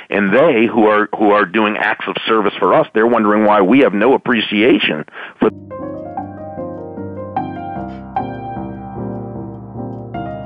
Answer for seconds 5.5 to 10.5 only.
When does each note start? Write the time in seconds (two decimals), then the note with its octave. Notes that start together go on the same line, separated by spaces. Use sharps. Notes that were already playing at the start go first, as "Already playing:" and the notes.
Already playing: G2 F3 D#4
5.71 C5
5.78 F3 C4 D#4 C#5
5.94 D#5
6.05 F5
6.17 G2 G5
6.37 D#5
6.57 F3 C4 D#4 C5
6.78 A#4
6.97 G2 A#4
7.17 C5
7.36 F3 C4 D#4 G5
7.56 F5
7.76 C2 F5
8.16 A#2 G3 C4 G5
8.56 C2
8.95 A#2 G3 C4
9.35 C2
9.74 A#2 G3 C4
10.14 C2 F5
10.26 D#5